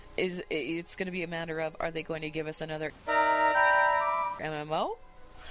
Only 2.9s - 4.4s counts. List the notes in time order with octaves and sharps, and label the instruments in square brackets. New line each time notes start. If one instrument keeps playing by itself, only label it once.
[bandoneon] D#4 A#4 E5 [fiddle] D5 A#5
[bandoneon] E5 [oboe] G5 [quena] B5
[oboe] D6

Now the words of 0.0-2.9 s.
is it's going to be a matter of are they going to give us another